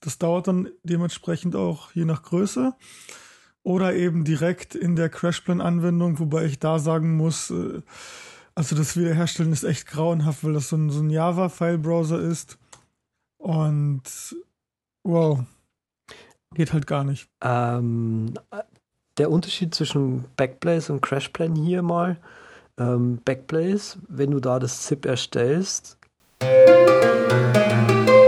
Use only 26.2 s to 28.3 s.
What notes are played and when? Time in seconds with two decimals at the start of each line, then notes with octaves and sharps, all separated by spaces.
26.41 C3
26.67 F4
26.87 G4
27.02 A#3
27.30 B2
27.54 G#3
27.70 A#2
27.89 G4
28.07 C5